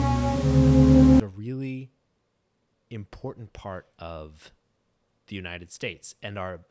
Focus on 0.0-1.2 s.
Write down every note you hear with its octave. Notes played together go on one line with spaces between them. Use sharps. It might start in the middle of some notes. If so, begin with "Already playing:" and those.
Already playing: C#2 B2 C#4
D2 C#3 C4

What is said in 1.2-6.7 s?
a really important part of the United States and our